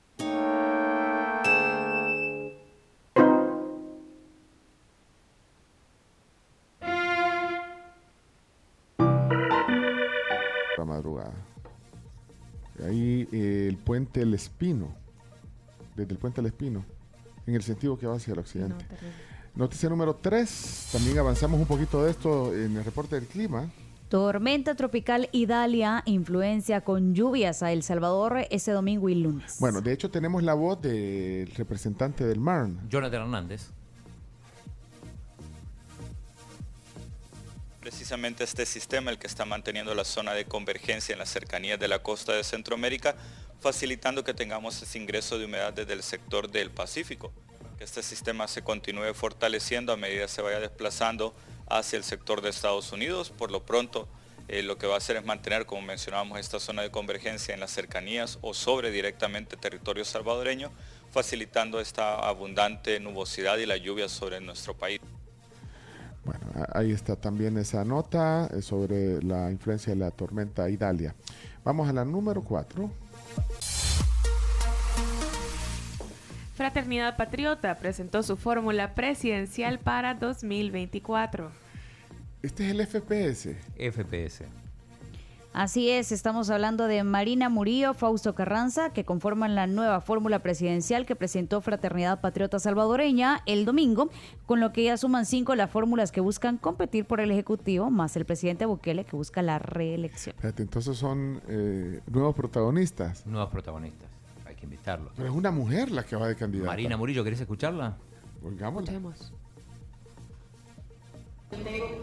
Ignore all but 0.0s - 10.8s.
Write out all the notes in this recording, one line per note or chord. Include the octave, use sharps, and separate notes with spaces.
A3 A#3 D#4 C#5 G5
D2 G#4 E7
C4 D#4 F4 B4 C5
F4
C2 E3 D6
E4 A#4 B4
A5 A#5 C6
B3 B4 D5
F#5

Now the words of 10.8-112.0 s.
la madrugada. Ahí eh, el puente El Espino, desde el puente El Espino, en el sentido que va hacia el occidente. Noticia número 3, también avanzamos un poquito de esto en el reporte del clima. Tormenta tropical Idalia influencia con lluvias a El Salvador este domingo y lunes. Bueno, de hecho tenemos la voz del representante del MARN. Jonathan Hernández. Precisamente este sistema el que está manteniendo la zona de convergencia en las cercanías de la costa de Centroamérica, facilitando que tengamos ese ingreso de humedad desde el sector del Pacífico. Que este sistema se continúe fortaleciendo a medida se vaya desplazando hacia el sector de Estados Unidos. Por lo pronto, eh, lo que va a hacer es mantener, como mencionábamos, esta zona de convergencia en las cercanías o sobre directamente territorio salvadoreño, facilitando esta abundante nubosidad y la lluvia sobre nuestro país. Bueno, ahí está también esa nota eh, sobre la influencia de la tormenta Idalia. Vamos a la número 4. Fraternidad Patriota presentó su fórmula presidencial para 2024. Este es el FPS. FPS. Así es, estamos hablando de Marina Murillo, Fausto Carranza, que conforman la nueva fórmula presidencial que presentó Fraternidad Patriota Salvadoreña el domingo, con lo que ya suman cinco las fórmulas que buscan competir por el Ejecutivo, más el presidente Bukele que busca la reelección. Espérate, entonces son eh, nuevos protagonistas. Nuevos protagonistas. Hay que invitarlos. Pero es una mujer la que va de candidata. Marina Murillo, ¿querés escucharla? Oigámosla. Yo tengo